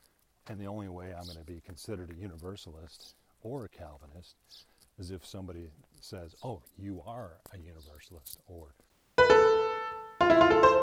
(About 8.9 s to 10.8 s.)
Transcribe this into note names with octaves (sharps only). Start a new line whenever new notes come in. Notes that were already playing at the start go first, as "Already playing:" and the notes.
B4
A4
F4
E4
F4
A4
C5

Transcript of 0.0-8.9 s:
and the only way I'm going to be considered a universalist or a Calvinist is if somebody says, oh, you are a universalist, or